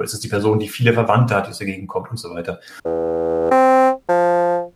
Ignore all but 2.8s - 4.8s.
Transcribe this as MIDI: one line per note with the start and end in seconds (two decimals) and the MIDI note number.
2.85 3.47 40
3.51 3.90 60
4.09 4.63 53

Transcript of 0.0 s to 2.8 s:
ist es die Person, die viele Verwandte hat, die aus der Gegend kommt und so weiter?